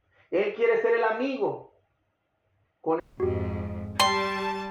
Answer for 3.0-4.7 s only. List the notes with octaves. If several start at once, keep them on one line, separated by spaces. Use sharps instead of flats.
F2 G#2 F#4 G4
G3 D5 G5 A5 C6